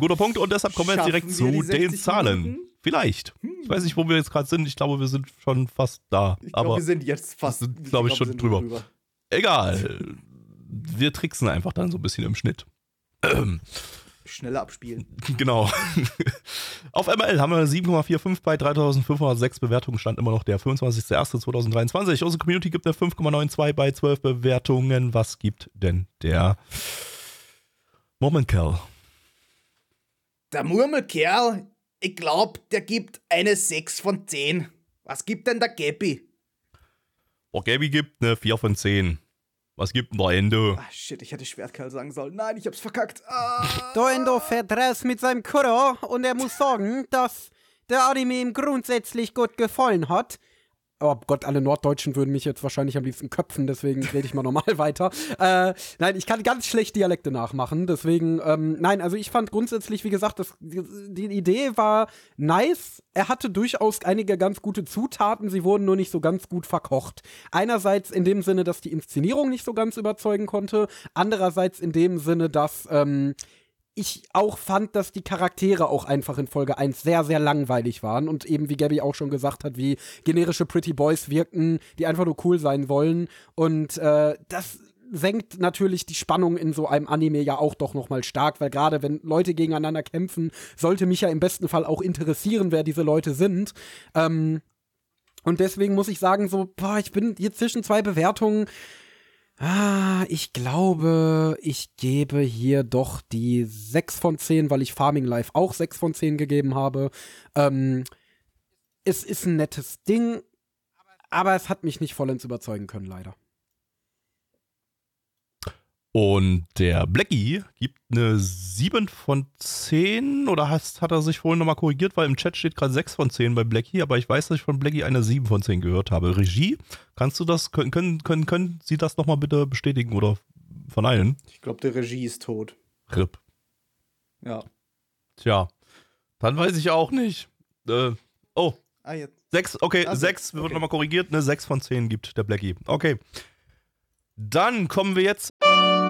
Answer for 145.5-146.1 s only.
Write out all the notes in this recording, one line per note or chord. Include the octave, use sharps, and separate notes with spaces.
F#3 A3 D4 F#4 D5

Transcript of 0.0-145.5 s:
guter Punkt und deshalb kommen wir jetzt direkt zu den Zahlen. Minuten? Vielleicht. Hm. Ich weiß nicht, wo wir jetzt gerade sind. Ich glaube, wir sind schon fast da. Ich glaube, wir sind jetzt fast. Sind, glaube ich, glaub, schon drüber. drüber. Egal. wir tricksen einfach dann so ein bisschen im Schnitt. Schneller abspielen. Genau. Auf ML haben wir 7,45 bei 3506 Bewertungen, stand immer noch der 25.01.2023. Unsere Community gibt eine 5,92 bei 12 Bewertungen. Was gibt denn der Murmelkerl? Der Murmelkerl, ich glaube, der gibt eine 6 von 10. Was gibt denn der Gabi? Oh, Gabi gibt eine 4 von 10. Was gibt denn da Endo? Ah, shit, ich hätte Schwertkerl sagen sollen. Nein, ich hab's verkackt. Ah. Der Endo fährt raus mit seinem Kuro und er muss sagen, dass der Anime ihm grundsätzlich gut gefallen hat. Oh Gott, alle Norddeutschen würden mich jetzt wahrscheinlich am liebsten köpfen, deswegen rede ich mal normal weiter. Äh, nein, ich kann ganz schlecht Dialekte nachmachen, deswegen, ähm, nein, also ich fand grundsätzlich, wie gesagt, das, die, Idee war nice. Er hatte durchaus einige ganz gute Zutaten, sie wurden nur nicht so ganz gut verkocht. Einerseits in dem Sinne, dass die Inszenierung nicht so ganz überzeugen konnte, andererseits in dem Sinne, dass ähm, ich auch fand, dass die Charaktere auch einfach in Folge 1 sehr, sehr langweilig waren und eben, wie Gabby auch schon gesagt hat, wie generische Pretty Boys wirkten, die einfach nur cool sein wollen. Und äh, das senkt natürlich die Spannung in so einem Anime ja auch doch noch mal stark, weil gerade wenn Leute gegeneinander kämpfen, sollte mich ja im besten Fall auch interessieren, wer diese Leute sind. Ähm, Und deswegen muss ich sagen, so, boah, ich bin hier zwischen zwei Bewertungen. Ah, ich glaube, ich gebe hier doch die 6 von 10, weil ich Farming Life auch 6 von 10 gegeben habe. Ähm, es ist ein nettes Ding, aber es hat mich nicht vollends überzeugen können, leider. Und der Blackie gibt eine 7 von 10 oder hast, hat er sich vorhin nochmal korrigiert, weil im Chat steht gerade 6 von 10 bei Blackie, aber ich weiß, dass ich von Blackie eine 7 von 10 gehört habe. Regie, kannst du das, können, können, können, können Sie das nochmal bitte bestätigen oder verneinen? Ich glaube, der Regie ist tot. RIP. Ja. Tja, dann weiß ich auch nicht. Äh, oh, Ah, jetzt. 6, okay, Also, 6 wird okay. nochmal korrigiert, eine 6 von 10 gibt der Blackie. Okay. Dann kommen wir jetzt